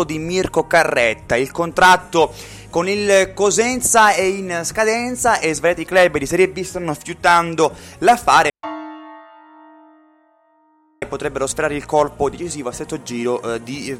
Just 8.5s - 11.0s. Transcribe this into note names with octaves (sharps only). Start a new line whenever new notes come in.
D#4 E5 F5 A5 B5 C#6